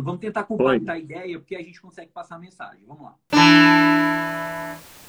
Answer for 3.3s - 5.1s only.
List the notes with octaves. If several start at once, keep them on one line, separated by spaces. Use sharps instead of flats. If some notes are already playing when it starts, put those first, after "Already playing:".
E3 D4